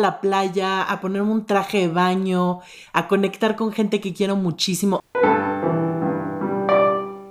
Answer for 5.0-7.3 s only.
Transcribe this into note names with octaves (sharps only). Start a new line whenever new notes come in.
B4
G2 A4
E3
G2
G3
D5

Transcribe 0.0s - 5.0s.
la playa, a ponerme un traje de baño, a conectar con gente que quiero muchísimo.